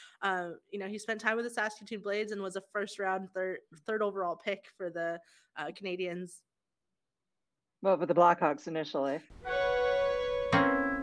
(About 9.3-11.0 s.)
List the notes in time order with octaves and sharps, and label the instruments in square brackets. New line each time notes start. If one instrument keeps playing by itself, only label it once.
[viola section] B4 C#5 [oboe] F#5
[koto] A#3 C4 C#4 [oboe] E4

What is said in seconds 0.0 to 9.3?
Um, you know, he spent time with the Saskatoon Blades and was a first round third third overall pick for the uh, Canadiens well, with the Blackhawks initially.